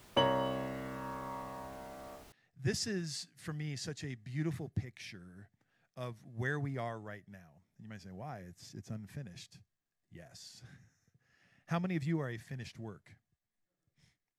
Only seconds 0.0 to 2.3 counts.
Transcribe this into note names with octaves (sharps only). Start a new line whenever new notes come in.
C2 C#5 A#5 F#7